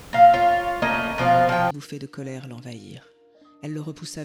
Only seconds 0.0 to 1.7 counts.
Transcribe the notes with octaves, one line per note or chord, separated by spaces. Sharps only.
A#2 F5
F4 C#5
A3 A#3 C#4 D#5
B2 F3 C4 F5
F3 G5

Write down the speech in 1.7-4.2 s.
bouffée de colère l'envahir. Elle le repoussa